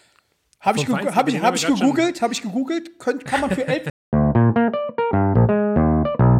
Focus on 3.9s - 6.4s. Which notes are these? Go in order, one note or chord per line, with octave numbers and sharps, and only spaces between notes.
D2
A#2
A#3
D5
A#4
G2
A#1
G#3
D#2
D5
B1